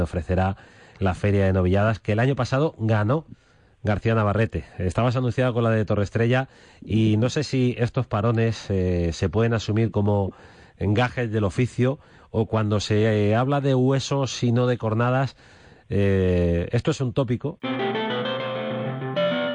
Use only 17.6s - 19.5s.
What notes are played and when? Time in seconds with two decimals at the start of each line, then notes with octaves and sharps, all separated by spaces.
17.64 B2 C4
17.79 A3 G4
17.94 A3 A4
18.10 B2 B4
18.25 B2 C5
18.40 A3 C5
18.55 A3
18.70 B2
18.86 C3
19.01 C3
19.16 F3 D5
19.31 B3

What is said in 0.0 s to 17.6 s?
ofrecerá la feria de novilladas que el año pasado ganó García Navarrete. Estabas anunciado con la de Torre Estrella y no sé si estos parones eh, se pueden asumir como engajes del oficio o cuando se eh, habla de huesos y no de cornadas. eh, esto es un tópico